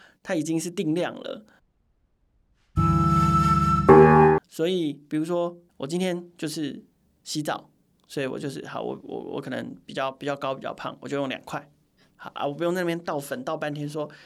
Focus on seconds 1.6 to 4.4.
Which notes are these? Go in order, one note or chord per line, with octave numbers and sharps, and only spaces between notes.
D2 G2 E3 E6
D#2 G4 G#5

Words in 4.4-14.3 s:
所以，比如说我今天就是洗澡。所以我就是好，我我我可能比较比较高比较胖，我就用两块，好啊，我不用在那边倒粉倒半天说，